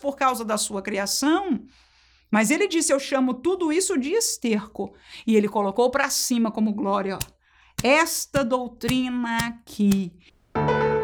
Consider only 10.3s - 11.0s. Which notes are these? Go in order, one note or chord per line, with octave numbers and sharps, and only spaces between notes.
D2 A4
B4
A4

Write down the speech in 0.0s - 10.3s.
por causa da sua criação. Mas ele disse: Eu chamo tudo isso de esterco. E ele colocou para cima como glória. Esta doutrina aqui.